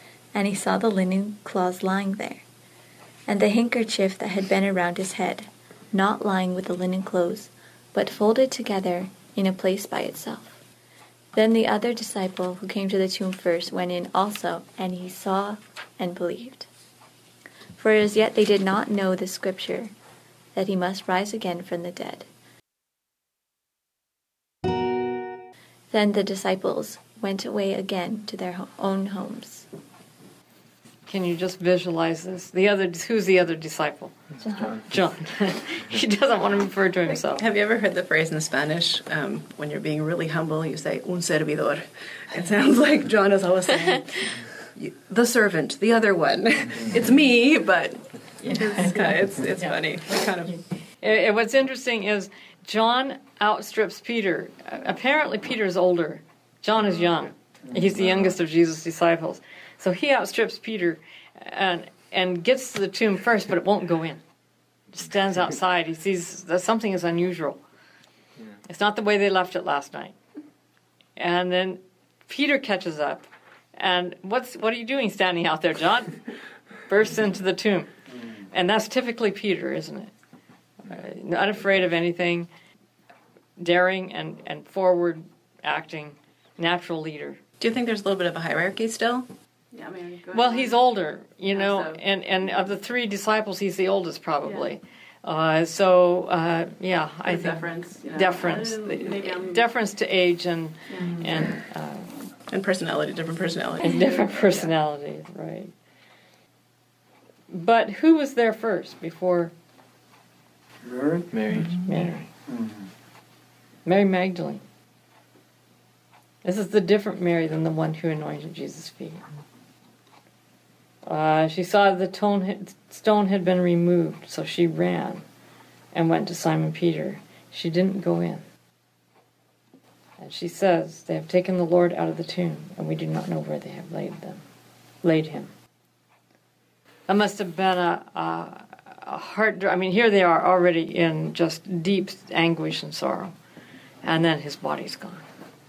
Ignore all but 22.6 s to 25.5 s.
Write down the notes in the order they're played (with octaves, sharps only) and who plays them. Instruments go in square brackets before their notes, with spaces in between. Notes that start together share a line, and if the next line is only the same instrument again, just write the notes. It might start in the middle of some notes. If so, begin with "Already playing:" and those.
[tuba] B2 [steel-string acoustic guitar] F#4 A#4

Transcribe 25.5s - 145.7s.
Then the disciples went away again to their own homes. Can you just visualize this? The other, who's the other disciple? John. John. he doesn't want to refer to himself. Have you ever heard the phrase in Spanish um, when you're being really humble? You say "un servidor." It sounds like John is always saying the servant, the other one. it's me, but it's kind of, it's, it's funny. It kind of Eh, eh, what's interesting is John outstrips Peter. Uh, Apparently, Peter's older. John is young. He's the youngest of Jesus' disciples. So he outstrips Peter and and gets to the tomb first, but it won't go in. Just stands outside. He sees that something is unusual. It's not the way they left it last night. And then Peter catches up, and what's what are you doing standing out there, John? Bursts into the tomb, and that's typically Peter, isn't it? Uh, not afraid of anything, daring and and forward acting, natural leader. Do you think there's a little bit of a hierarchy still? Yeah, I mean, go Well, ahead. he's older, you Yeah, know, so- and and of the three disciples, he's the oldest probably. Uh, so uh, yeah, I think deference, you know. deference, maybe deference to age and and uh, and personality, different personality. and different personalities, right? But who was there first before Mary? Mary. Mary? Mary Magdalene. This is the different Mary than the one who anointed Jesus' feet. Uh, she saw the tone stone had been removed, so she ran and went to Simon Peter. She didn't go in. And she says, They have taken the Lord out of the tomb, and we do not know where they have laid them, laid him. That must have been a, a, a heart. I mean, here they are already in just deep anguish and sorrow, and then his body's gone.